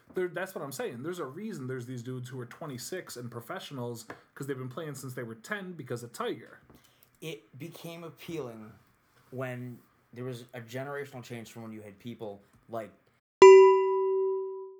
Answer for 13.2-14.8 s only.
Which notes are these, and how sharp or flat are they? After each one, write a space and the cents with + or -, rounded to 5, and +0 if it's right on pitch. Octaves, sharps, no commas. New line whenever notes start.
G4 -40 B5 +0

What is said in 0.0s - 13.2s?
They're, that's what I'm saying. There's a reason there's these dudes who are 26 and professionals because they've been playing since they were 10 because of Tiger. it became appealing when there was a generational change from when you had people like